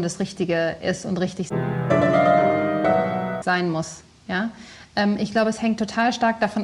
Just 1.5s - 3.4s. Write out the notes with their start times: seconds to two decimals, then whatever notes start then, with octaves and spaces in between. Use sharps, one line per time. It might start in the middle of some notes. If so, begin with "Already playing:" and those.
Already playing: E2 C3 F3 G#3
1.90 F#2 D3 F3 G#3 D5 E5
2.01 D5 E5
2.13 D#5 F5
2.25 D#5 F5
2.37 G#2 D#3 G3
2.84 B2 F#3 E5 F#5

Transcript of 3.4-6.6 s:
sein muss. Ja? Ähm, ich glaube, es hängt total stark davon